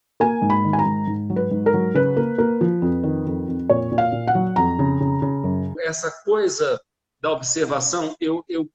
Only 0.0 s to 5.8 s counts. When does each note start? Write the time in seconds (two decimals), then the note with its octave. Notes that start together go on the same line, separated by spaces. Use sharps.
0.20 A#3 G#5
0.42 G#2
0.50 B5
0.64 D#3
0.73 G#5
0.79 A#5
0.86 G#2
1.07 G#2
1.30 F#3
1.36 B4
1.51 G#2
1.66 A#4
1.74 F#3
1.94 C#3 B4
2.17 A#3
2.38 A#3
2.61 F3
2.82 F2
3.03 D#3
3.26 F2
3.48 F2
3.70 A#2 C#5
3.92 A#2
3.98 F5
4.12 A#2
4.27 F#5
4.35 F#3
4.56 F2 A#5
4.79 C#3
5.01 C#3
5.22 C#3
5.44 F#2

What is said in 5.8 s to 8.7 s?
o, essa coisa da observação, eu, eu,